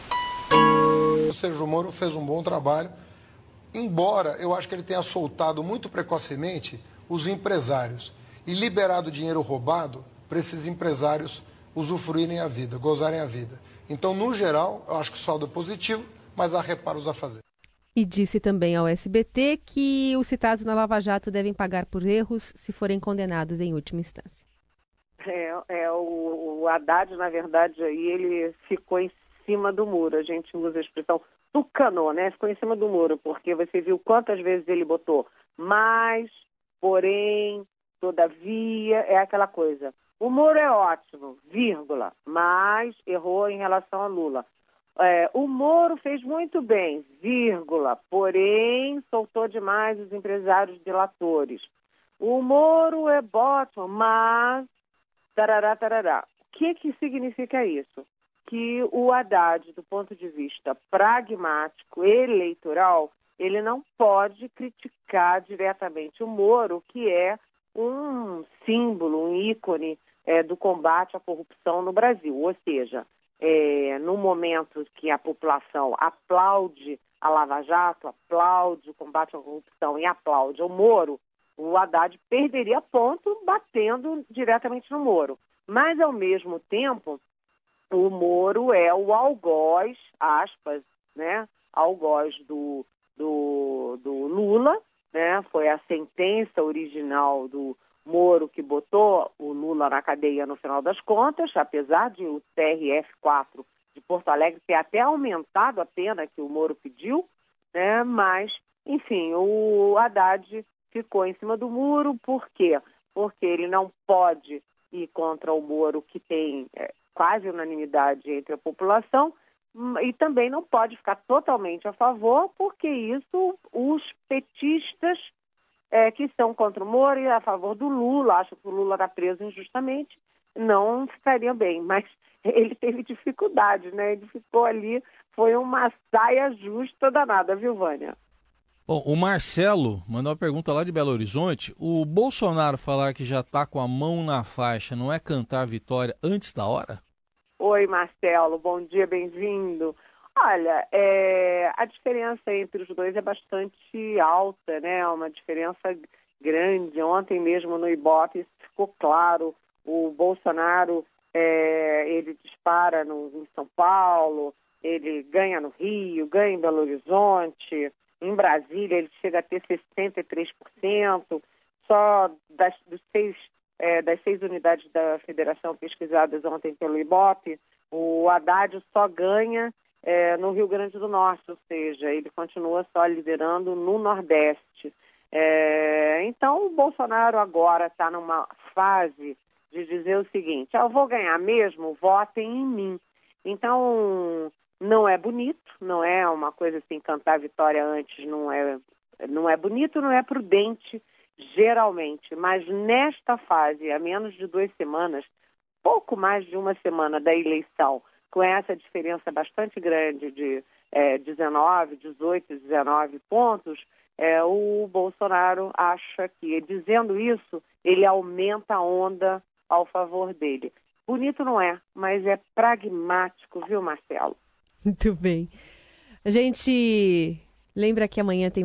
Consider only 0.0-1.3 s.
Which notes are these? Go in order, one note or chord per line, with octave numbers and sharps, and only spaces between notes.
B5
D#3 A3 C#4 C#5 B5 C#6